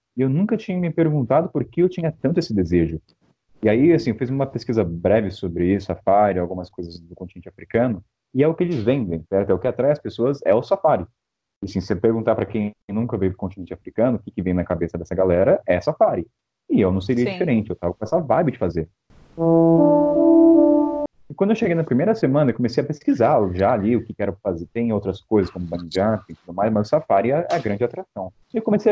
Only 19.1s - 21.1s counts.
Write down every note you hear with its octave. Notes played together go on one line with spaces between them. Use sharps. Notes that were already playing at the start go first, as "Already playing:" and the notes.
E3
D4
E4
D4